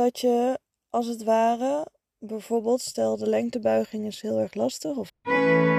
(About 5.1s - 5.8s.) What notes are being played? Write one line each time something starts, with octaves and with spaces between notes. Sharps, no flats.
E3 A3 C#4 B4